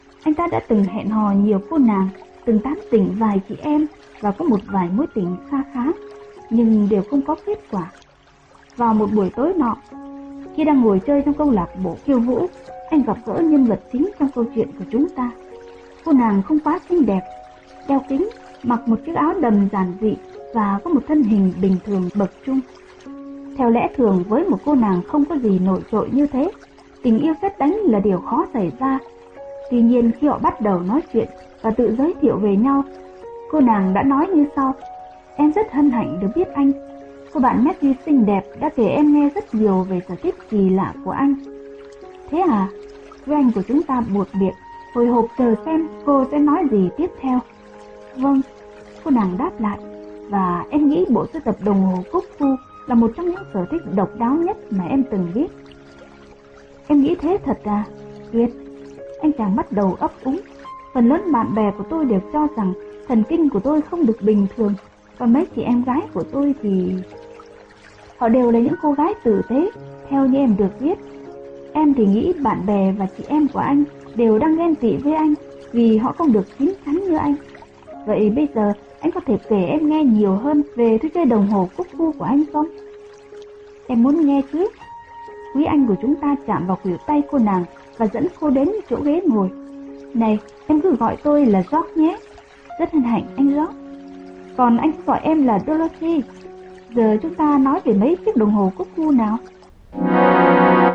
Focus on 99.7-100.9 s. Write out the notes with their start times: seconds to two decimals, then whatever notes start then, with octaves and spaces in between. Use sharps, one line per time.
99.95 F3 F#3 B3 C#4 D#4